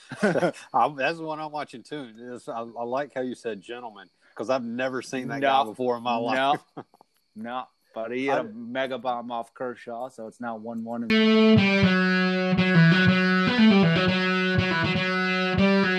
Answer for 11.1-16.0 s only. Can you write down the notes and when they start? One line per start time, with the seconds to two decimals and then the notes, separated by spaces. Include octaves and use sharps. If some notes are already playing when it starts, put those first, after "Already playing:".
Already playing: A3
11.58 G3
11.83 F#3
12.58 F#3
12.75 E3
12.91 F#3
13.08 F#3
13.47 B3
13.58 A3
13.71 G3
13.83 E3
13.95 F#3
14.08 F#3
14.58 F#3
14.71 E3
14.84 F#3
14.96 F#3
15.58 G3
15.83 F#3